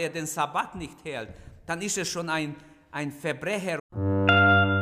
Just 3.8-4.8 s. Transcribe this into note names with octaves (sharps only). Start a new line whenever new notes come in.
G2
F5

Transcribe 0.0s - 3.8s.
er den Sabbat nicht hält, dann ist er schon ein, ein Verbrecher